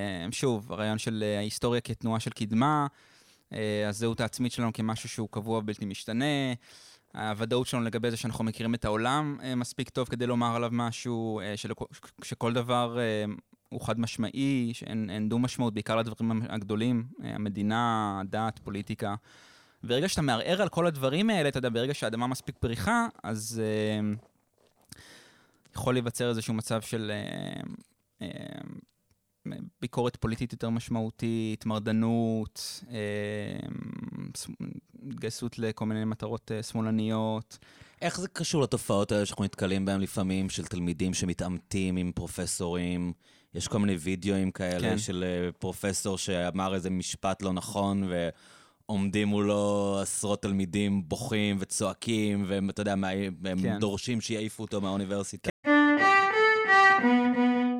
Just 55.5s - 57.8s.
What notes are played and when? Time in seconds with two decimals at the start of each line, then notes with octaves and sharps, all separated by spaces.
55.66 D4
55.99 G4
56.33 A4
56.67 G4
57.01 B3
57.35 B3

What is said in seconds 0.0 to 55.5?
שוב, הרעיון של אה, ההיסטוריה כתנועה של קדמה, הזהות העצמית שלנו כמשהו שהוא קבוע ובלתי משתנה, הוודאות שלנו לגבי זה שאנחנו מכירים את העולם מספיק טוב כדי לומר עליו משהו, שלכל- שכל דבר הוא חד משמעי, שאין אין דו משמעות, בעיקר לדברים הגדולים, אה, המדינה, הדת, פוליטיקה. ברגע שאתה מערער על כל הדברים האלה, אתה יודע, ברגע שהאדמה מספיק פריחה, אז אה, יכול להיווצר איזשהו מצב של אה, אה, ביקורת פוליטית יותר משמעותית, מרדנות, ס- התגייסות לכל מיני מטרות אה, שמאלניות. איך זה קשור לתופעות האלה שאנחנו נתקלים בהן לפעמים, של תלמידים שמתעמתים עם פרופסורים? יש כל מיני וידאוים כאלה כן. של אה, פרופסור שאמר איזה משפט לא נכון, ועומדים מולו עשרות תלמידים בוכים וצועקים, והם, אתה יודע, הם כן. דורשים שיעיפו אותו מהאוניברסיטה.